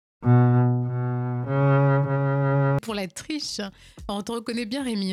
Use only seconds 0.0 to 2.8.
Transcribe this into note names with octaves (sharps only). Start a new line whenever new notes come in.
B2
B2
C#3
C#3